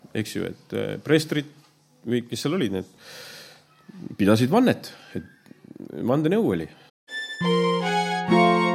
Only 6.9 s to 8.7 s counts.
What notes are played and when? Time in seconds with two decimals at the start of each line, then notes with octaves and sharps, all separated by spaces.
7.09 A6
7.41 F3 A#4 C6
7.83 G#4 F#5 G#5
8.28 F3 A3 F4 C5 A#5 C#6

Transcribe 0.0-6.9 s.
eks ju, et äh, preestrid või kes seal olid, need pidasid vannet, et vandenõu oli,